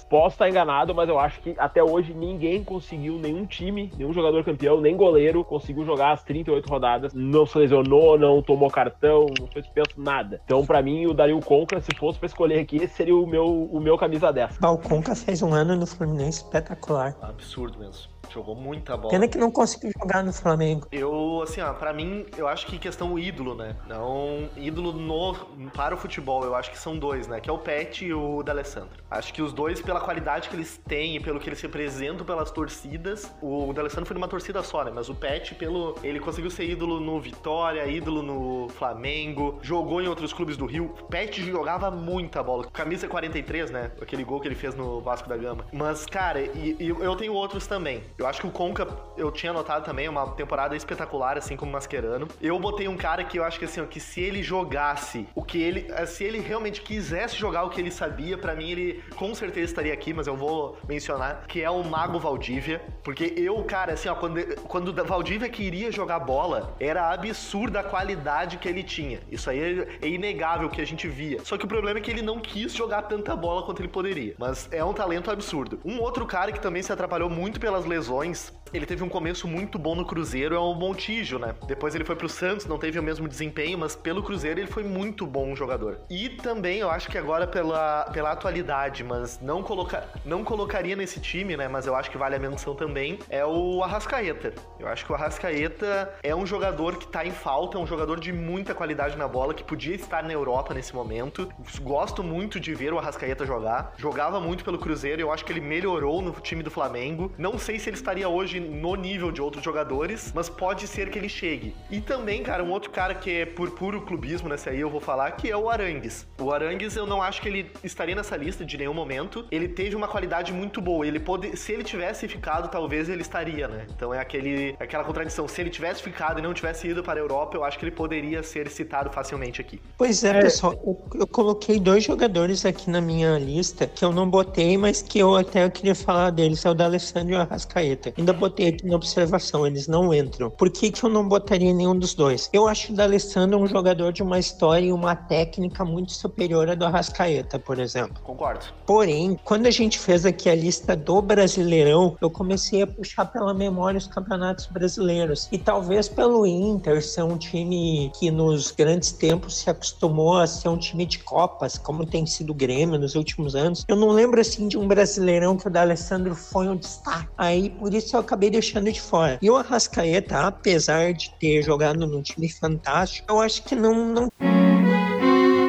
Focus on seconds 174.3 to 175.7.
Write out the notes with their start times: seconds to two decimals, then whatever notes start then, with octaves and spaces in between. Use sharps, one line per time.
174.40 F#3 A3 A#3 C4 C#4
174.85 G#4 B4
175.19 C4 F#4 C5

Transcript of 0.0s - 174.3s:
Posso estar enganado, mas eu acho que até hoje ninguém conseguiu, nenhum time, nenhum jogador campeão, nem goleiro, conseguiu jogar as 38 rodadas. Não se lesionou, não tomou cartão, não foi suspenso, nada. Então, para mim, o Dario Conca, se fosse pra escolher aqui, esse seria o meu, o meu camisa dessa. O Conca fez um ano no Fluminense espetacular. Absurdo mesmo. Jogou muita bola. Pena que não conseguiu jogar no Flamengo. Eu, assim, ó, pra mim, eu acho que questão ídolo, né? Não ídolo no, para o futebol, eu acho que são dois, né? Que é o Pet e o D'Alessandro. Acho que os dois, pela qualidade que eles têm e pelo que eles representam pelas torcidas, o D'Alessandro foi numa torcida só, né? Mas o Pet, pelo. Ele conseguiu ser ídolo no Vitória, ídolo no Flamengo, jogou em outros clubes do Rio. O Pet jogava muita bola. Camisa 43, né? Aquele gol que ele fez no Vasco da Gama. Mas, cara, e, e eu tenho outros também. Eu acho que o Conca, eu tinha notado também, uma temporada espetacular, assim como o Mascherano. Eu botei um cara que eu acho que assim, ó, que se ele jogasse o que ele. Eh, se ele realmente quisesse jogar o que ele sabia, para mim ele com certeza estaria aqui, mas eu vou mencionar, que é o Mago Valdívia. Porque eu, cara, assim, ó, quando, quando o Valdívia queria jogar bola, era absurda a qualidade que ele tinha. Isso aí é, inegável que a gente via. Só que o problema é que ele não quis jogar tanta bola quanto ele poderia. Mas é um talento absurdo. Um outro cara que também se atrapalhou muito pelas lesões lesões, ele teve um começo muito bom no Cruzeiro, é o Montijo, né? Depois ele foi pro Santos, não teve o mesmo desempenho, mas pelo Cruzeiro ele foi muito bom jogador. E também eu acho que agora pela, pela atualidade, mas não, coloca, não colocaria nesse time, né? Mas eu acho que vale a menção também, é o Arrascaeta. Eu acho que o Arrascaeta é um jogador que tá em falta, é um jogador de muita qualidade na bola, que podia estar na Europa nesse momento. Gosto muito de ver o Arrascaeta jogar. Jogava muito pelo Cruzeiro, eu acho que ele melhorou no time do Flamengo. Não sei se ele estaria hoje no nível de outros jogadores, mas pode ser que ele chegue. E também, cara, um outro cara que é por puro clubismo nessa aí eu vou falar, que é o Arangues. O Arangues eu não acho que ele estaria nessa lista de nenhum momento. Ele teve uma qualidade muito boa. Ele pode, se ele tivesse ficado, talvez ele estaria, né? Então é aquele, aquela contradição. Se ele tivesse ficado e não tivesse ido para a Europa, eu acho que ele poderia ser citado facilmente aqui. Pois é, é. pessoal, eu, eu coloquei dois jogadores aqui na minha lista que eu não botei, mas que eu até queria falar deles, é o da Alessandro Arrascaeta. Ainda botei botei aqui na observação, eles não entram. Por que, que eu não botaria nenhum dos dois? Eu acho o D'Alessandro um jogador de uma história e uma técnica muito superior à do Arrascaeta, por exemplo. Concordo. Porém, quando a gente fez aqui a lista do Brasileirão, eu comecei a puxar pela memória os campeonatos brasileiros. E talvez pelo Inter ser um time que nos grandes tempos se acostumou a ser um time de Copas, como tem sido o Grêmio nos últimos anos. Eu não lembro assim de um Brasileirão que o D'Alessandro foi um destaque. Aí por isso eu acabei deixando de fora. E o Arrascaeta, apesar de ter jogado num time fantástico, eu acho que não, não